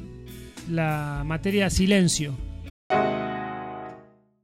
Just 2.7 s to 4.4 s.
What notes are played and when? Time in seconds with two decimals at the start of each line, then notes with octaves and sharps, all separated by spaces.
2.90 D#2 C3 G#3 F#4 D#5 F#5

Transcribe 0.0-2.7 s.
la materia silencio,